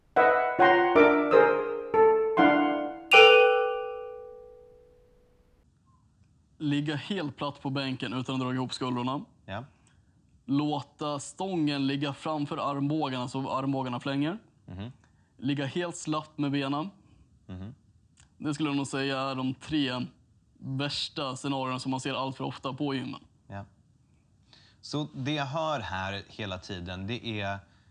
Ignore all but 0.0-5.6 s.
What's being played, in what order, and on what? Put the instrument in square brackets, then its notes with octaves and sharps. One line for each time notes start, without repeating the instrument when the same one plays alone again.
[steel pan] B4 D#5 E5 F#5
F4 C#5 F#5 G5 A#5 C6
D4 A#4 E5 D6
G#4 A#4 C5 D#6 E6
A4
D4 E4 F5 F#5 C6
[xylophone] A4 B4 G5 D6 D#7 F7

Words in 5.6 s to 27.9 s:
Ligga helt platt på bänken utan att dra ihop skuldrorna. Ja. Låta stången ligga framför armbågarna så armbågarna flänger. Mhm. Ligga helt slappt med benen. Det skulle jag nog säga är de tre värsta scenarierna som man ser allt för ofta på gymmen. Ja. Så det jag hör här hela tiden, det är